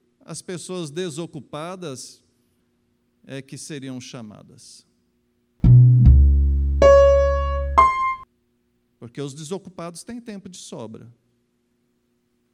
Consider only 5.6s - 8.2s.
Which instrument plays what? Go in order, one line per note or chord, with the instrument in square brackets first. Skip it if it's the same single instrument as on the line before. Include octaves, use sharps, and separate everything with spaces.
[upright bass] B2 C#4
C#2
[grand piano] C#5
C6